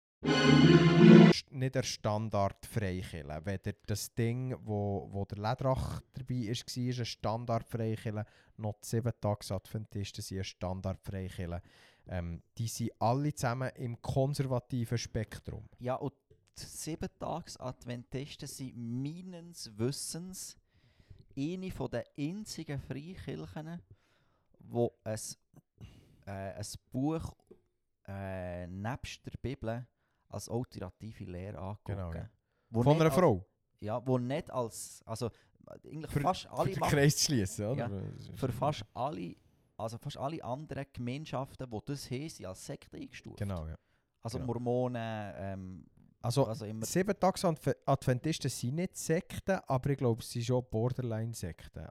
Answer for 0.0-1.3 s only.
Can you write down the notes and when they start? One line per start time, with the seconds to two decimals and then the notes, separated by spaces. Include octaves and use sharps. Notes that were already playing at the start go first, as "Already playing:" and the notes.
0.22 D#2 D3 C4 G#4 C5 F#6
0.57 E3 F4
0.95 E3 F#3 A3 F4 B4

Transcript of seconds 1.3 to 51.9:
nicht der Standard Freikille. Weder das Ding, wo, wo der Ledrach dabei ist, war ein Standard Freikille, noch die 7-Tags-Adventisten sind ein Standard Freikille. Ähm, die sind alle zusammen im konservativen Spektrum. Ja, und die Sieben-Tags-Adventisten sind meines Wissens eine den einzigen Freikirchen, wo ein, äh, ein Buch äh, nebst der Bibel als alternative Lehre angucken. Genau, ja. Von einer als- Frau. Ja, wo nicht als... Also, eigentlich Für- fast Für alle den machen Kreis zu schließen, oder? für fast alle, also fast alle anderen Gemeinschaften, die das haben, sind als Sekte eingestuft. Genau, ja. Also genau. Mormonen, ähm, Also, also immer... Sieben-Tags-Adventisten sind nicht Sekten, aber ich glaube, sie sind schon Borderline-Sekten.